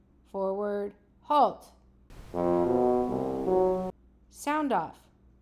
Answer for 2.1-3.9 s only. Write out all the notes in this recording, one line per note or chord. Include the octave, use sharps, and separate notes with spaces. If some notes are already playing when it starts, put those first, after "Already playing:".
F2
B2
C2
F#3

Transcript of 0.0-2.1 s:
forward, halt,